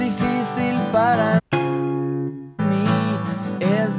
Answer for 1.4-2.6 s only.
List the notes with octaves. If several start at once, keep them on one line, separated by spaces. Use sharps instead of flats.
C#3 F4 C5 G#5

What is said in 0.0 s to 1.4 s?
difícil para